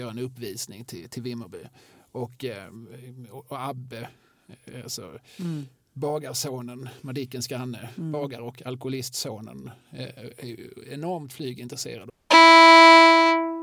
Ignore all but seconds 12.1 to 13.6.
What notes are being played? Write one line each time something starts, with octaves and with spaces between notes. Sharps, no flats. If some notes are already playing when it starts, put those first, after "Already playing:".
E4